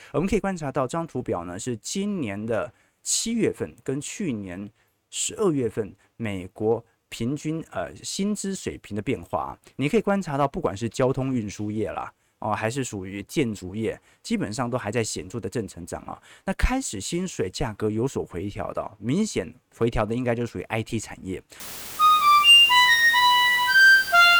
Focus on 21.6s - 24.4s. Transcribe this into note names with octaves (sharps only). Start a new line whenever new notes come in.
D#6
D6
F7
B5
A#6
B5
G6
F5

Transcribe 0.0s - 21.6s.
我们可以观察到这张图表呢，是今年的七月份跟去年。十二月份美国平均呃薪资水平的变化，你可以观察到，不管是交通运输业啦，哦，还是属于建筑业，基本上都还在显著的正成长啊。那开始薪水价格有所回调的，明显回调的应该就属于 IT 产业，